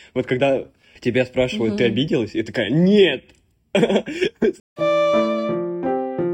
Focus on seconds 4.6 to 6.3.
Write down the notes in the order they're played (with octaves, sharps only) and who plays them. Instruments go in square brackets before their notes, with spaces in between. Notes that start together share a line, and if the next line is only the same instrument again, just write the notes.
[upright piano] E3 [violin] D5
[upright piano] A3 E4
F3
C4 G4
F3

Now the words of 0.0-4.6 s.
Вот когда тебя спрашивают, ты Мгм. обиделась, и такая, нет! С